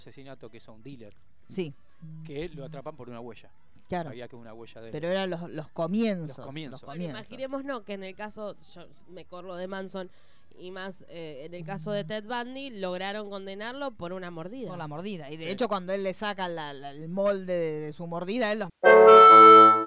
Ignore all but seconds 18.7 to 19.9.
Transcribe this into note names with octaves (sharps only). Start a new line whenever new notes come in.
F#3 A3 C5
A4
A2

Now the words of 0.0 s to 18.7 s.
asesinato que es a un dealer, Sí, que lo atrapan por una huella. Claro. Había que una huella de pero eran los, los comienzos. Los comienzos. los Bueno, comienzos. imaginemos no que en el caso, yo me corro de Manson y más eh, en el caso de Ted Bundy, lograron condenarlo por una mordida. Por la mordida. Y de Sí. hecho, cuando él le saca la- la- el molde de, de su mordida, él los